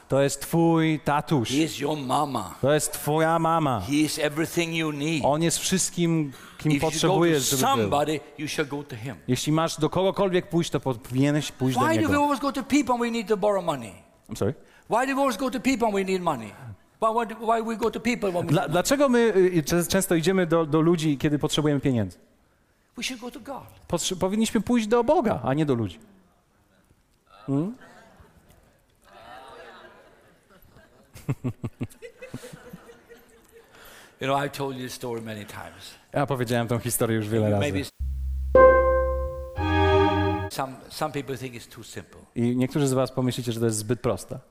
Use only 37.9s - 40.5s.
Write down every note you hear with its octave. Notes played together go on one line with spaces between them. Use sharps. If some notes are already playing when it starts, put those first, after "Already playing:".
C2
C5
F2 D#4 G4 G#5
F#2